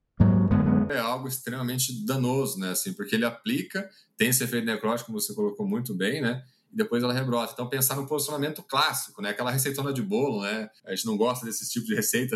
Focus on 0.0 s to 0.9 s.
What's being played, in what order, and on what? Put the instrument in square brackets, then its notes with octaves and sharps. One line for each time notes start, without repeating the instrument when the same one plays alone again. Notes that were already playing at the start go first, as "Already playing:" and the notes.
[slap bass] G#2 F#3 A#3
F#2 D3 G#3 B3
G#3 B3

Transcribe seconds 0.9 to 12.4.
é algo extremamente danoso, né? Assim, porque ele aplica, tem esse efeito necrótico, como você colocou muito bem, né? E depois ela rebrota. Então, pensar no posicionamento clássico, né? Aquela receitona de bolo, né? A gente não gosta desse tipo de receita